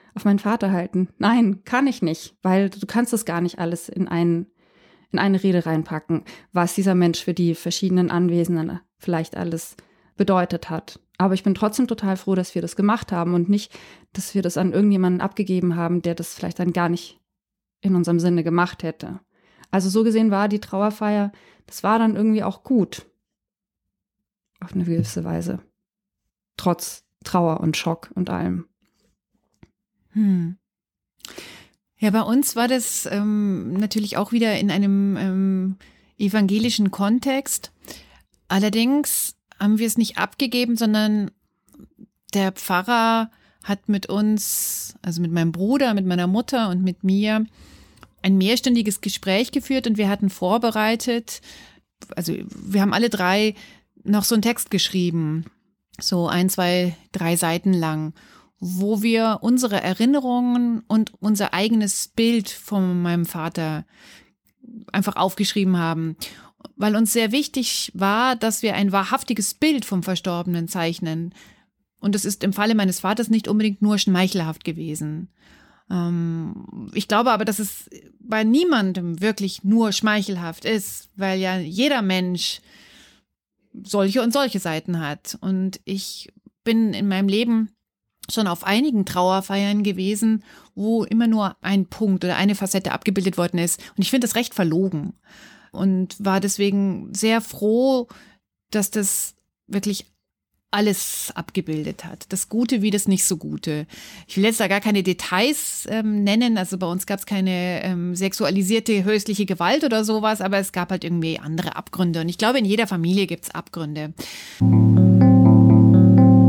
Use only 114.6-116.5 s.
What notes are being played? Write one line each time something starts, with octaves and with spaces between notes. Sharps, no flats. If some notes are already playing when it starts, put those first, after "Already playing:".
Already playing: A2 F#3 C4
A2
F#3
C4
A2
A2
F#3
C4